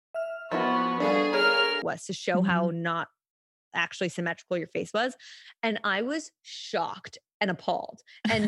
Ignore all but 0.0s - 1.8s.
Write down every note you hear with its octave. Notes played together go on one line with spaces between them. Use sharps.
E5 F6
F3 B3 E4 F#4 C#6
G3 B3 D4 G#4 A4 F5
G#4 A#4 C#5 F6